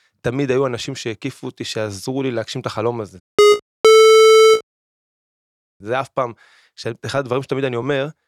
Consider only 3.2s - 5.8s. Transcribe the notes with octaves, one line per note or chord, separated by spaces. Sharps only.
G#4
A4